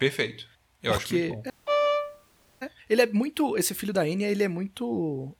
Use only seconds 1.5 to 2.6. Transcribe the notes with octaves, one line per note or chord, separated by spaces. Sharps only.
D5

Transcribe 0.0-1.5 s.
Perfeito. Eu acho Porque muito bom.